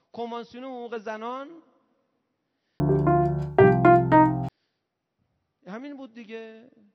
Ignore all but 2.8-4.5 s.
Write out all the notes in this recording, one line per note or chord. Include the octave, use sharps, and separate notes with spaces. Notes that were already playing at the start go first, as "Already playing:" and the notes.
Already playing: D2 D3 F3
G4
F4
C2 C3 F3 G4
F4
D#4